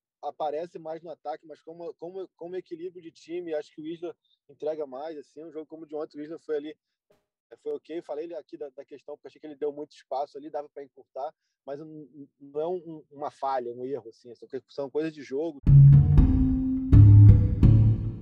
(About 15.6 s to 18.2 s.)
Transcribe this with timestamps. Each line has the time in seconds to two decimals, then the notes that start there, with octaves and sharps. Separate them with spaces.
15.67 C#3
15.92 F#2 D3
16.17 C4
16.92 G#2 D4
17.29 E3
17.63 A2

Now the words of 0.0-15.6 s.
aparece mais no ataque, mas como, como, como equilíbrio de time, acho que o Isla entrega mais, assim, um jogo como de ontem, o Isla foi ali, foi ok, falei aqui da, da questão, porque achei que ele deu muito espaço ali, dava para encurtar, mas não, não é um, uma falha, um erro, assim, são, são coisas de jogo